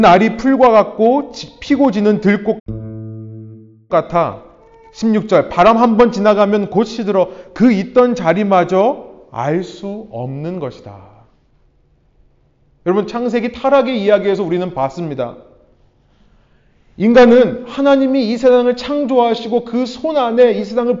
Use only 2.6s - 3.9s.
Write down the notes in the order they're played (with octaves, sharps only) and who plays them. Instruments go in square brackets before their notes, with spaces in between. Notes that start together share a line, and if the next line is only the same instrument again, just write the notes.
[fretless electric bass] A2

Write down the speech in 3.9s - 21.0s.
같아 16절 바람 한번 지나가면 곧 시들어 그 있던 자리마저 알수 없는 것이다. 여러분 창세기 타락의 이야기에서 우리는 봤습니다. 인간은 하나님이 이 세상을 창조하시고 그손 안에 이 세상을